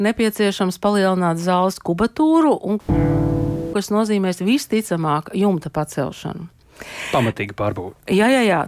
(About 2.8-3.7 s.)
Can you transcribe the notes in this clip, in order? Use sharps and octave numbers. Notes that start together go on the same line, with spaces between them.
A1 G2 D3 E3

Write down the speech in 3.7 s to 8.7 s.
kas nozīmēs visticamāk jumta pacelšanu. Pamatīgi pārbūve. Jā, jā, jā.